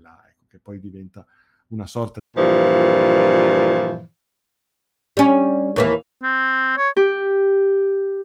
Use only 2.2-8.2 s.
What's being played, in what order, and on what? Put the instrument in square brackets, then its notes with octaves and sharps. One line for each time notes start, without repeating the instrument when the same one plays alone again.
[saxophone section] G2 A#2 E3 F3
[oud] G3 C#4
D#2 E3 A#3
[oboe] C4
C#5
[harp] G4